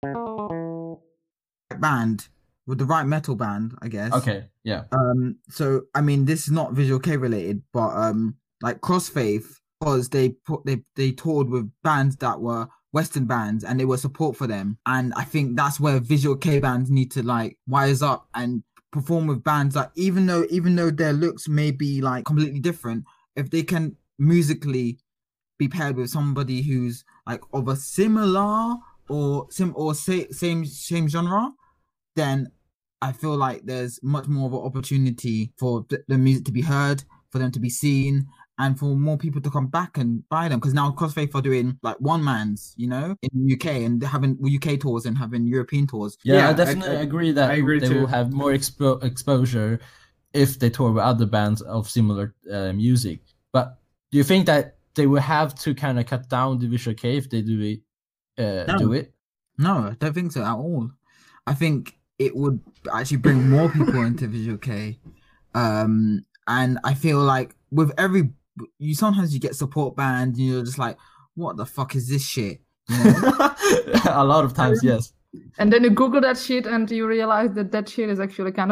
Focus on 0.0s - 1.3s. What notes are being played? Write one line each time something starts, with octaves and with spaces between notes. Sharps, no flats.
C#3
A#3
A3
G#3
E3